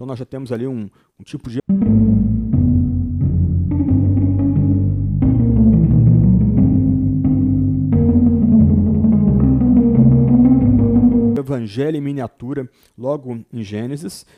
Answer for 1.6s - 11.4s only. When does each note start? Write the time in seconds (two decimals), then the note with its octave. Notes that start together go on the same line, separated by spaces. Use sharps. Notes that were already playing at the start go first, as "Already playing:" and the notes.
1.69 G3
1.81 A#3
1.86 A1 G#2 A3
2.53 F#1 F2 C#3 B3
3.21 F#1 F2 C#3
3.71 D4
3.80 C#4
3.88 G1 G2 D3 C4
4.04 C#4
4.17 C4
4.22 C#4
4.39 C#4
4.55 G1 G2 D3
5.22 C2 A#2 C4
5.40 A#3
5.56 A3
5.73 E3
5.83 D3
5.90 C2 A#2 D#3
6.06 E3
6.23 F#3
6.41 G#3
6.57 G#1 G2 D3 C4
7.24 G#1 G2 D3 C4
7.92 F#1 F2 D3 A#3
8.09 B3
8.26 A#3
8.42 G#3
8.52 A3
8.59 F#1 F2 D3 G#3
8.69 A3
8.77 G#3
8.86 A3
8.94 G#3
9.04 A3
9.12 G#3
9.27 C#2 C3 G3
9.43 C4
9.60 B3
9.76 A#3
9.94 C#2 C3 A3
10.11 A#3
10.28 B3
10.45 C4
10.61 A1 G#2 B3
10.79 A#3
10.95 B3
11.11 A#3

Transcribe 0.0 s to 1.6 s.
nós já temos ali um, um tipo de